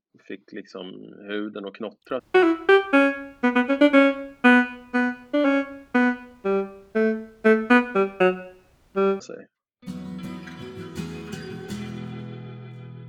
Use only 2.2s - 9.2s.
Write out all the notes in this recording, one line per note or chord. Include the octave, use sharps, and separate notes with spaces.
F#4
E4
G4
C#4
B3
B3
C#4
D4
C#4
B3
B3
D4
C#4
B3
G3
A3
A3
B3
G3
F#3
G3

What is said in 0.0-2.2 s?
fick liksom huden att knottra